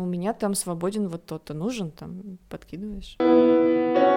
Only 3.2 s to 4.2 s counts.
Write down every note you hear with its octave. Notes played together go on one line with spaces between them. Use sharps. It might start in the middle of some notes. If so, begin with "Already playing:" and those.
Already playing: B3 E4
C#4 F#4